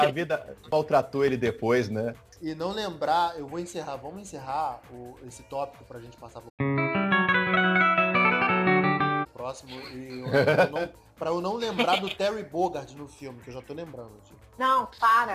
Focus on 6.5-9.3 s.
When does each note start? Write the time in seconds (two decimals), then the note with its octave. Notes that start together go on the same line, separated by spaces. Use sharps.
6.60 C#3
6.78 E4
6.95 G3
7.12 F#3 C#5
7.29 F#3 C#5
7.34 B4
7.47 F#3
7.54 E5
7.57 F#5
7.64 E4
7.76 F#5
7.80 E4 E5
7.98 F#3 E5
8.14 B3 D5
8.25 A4
8.32 E4 B4
8.42 G4
8.49 F#3 A4
8.67 D3 F#4
8.83 D3 G4
9.00 D3 G4